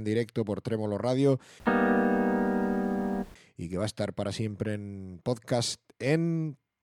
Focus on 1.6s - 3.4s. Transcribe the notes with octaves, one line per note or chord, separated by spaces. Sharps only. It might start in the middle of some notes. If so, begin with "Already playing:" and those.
G3 A#3 B3 D#4